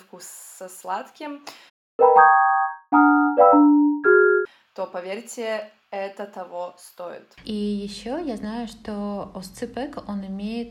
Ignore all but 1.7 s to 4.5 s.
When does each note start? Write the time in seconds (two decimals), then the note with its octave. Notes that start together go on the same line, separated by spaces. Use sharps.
1.99 A#4 B4 D#5 G5 A#5 B5
2.16 G5 A#5 C#6 D#6 G6 G#6
2.92 D4 F#5 G#5 A#5 D#6 F6
3.37 B4 D5 F5 G5 B5 E6
3.52 D4 A#5
4.04 F#4 G#4 F6 G#6